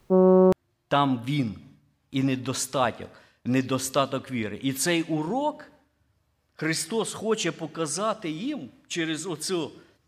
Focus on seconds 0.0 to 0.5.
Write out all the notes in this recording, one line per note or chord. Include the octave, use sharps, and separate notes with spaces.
F#3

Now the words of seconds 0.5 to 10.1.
Там Він і недостаток, недостаток віри. І цей урок Христос хоче показати їм через, оцю,